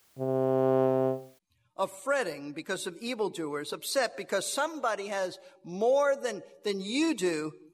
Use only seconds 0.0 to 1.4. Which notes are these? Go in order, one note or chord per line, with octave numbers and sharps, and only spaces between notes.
C3